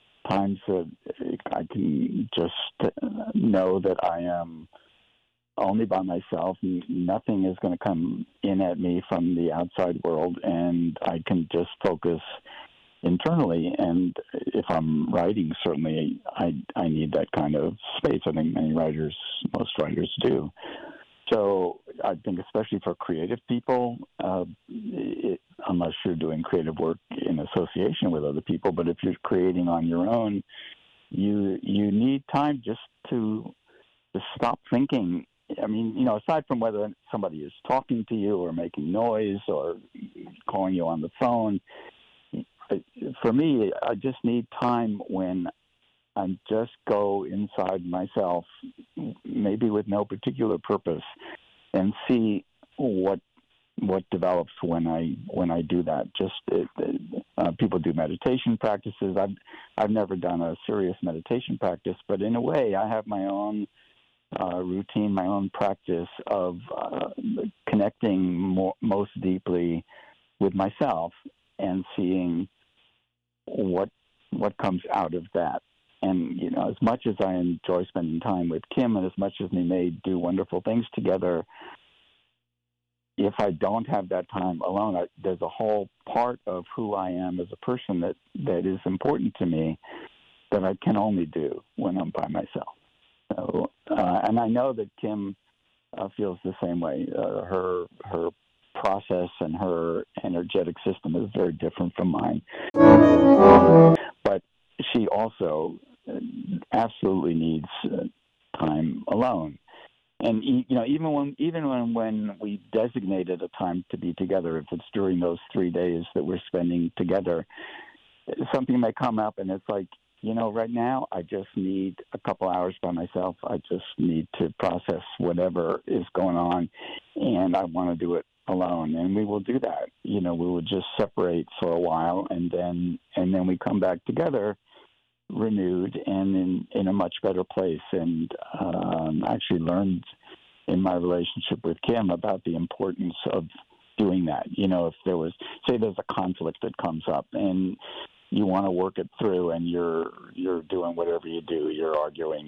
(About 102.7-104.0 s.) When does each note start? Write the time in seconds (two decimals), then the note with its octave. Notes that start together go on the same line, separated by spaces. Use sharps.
102.77 F2 A2 E3 D4 E4 C#5
102.99 F2 D#5
103.20 C#4
103.36 F2 G3 G#3 B3 G4
103.64 E3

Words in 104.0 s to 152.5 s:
but she also absolutely needs uh, time alone. And you know, even when even when when we designated a time to be together, if it's during those three days that we're spending together, something may come up, and it's like, you know, right now I just need a couple hours by myself. I just need to process whatever is going on, and I want to do it alone. And we will do that. You know, we will just separate for a while, and then and then we come back together renewed and in, in a much better place. And um, actually learned in my relationship with Kim about the importance of doing that. You know, if there was, say, there's a conflict that comes up and you want to work it through, and you're you're doing whatever you do, you're arguing,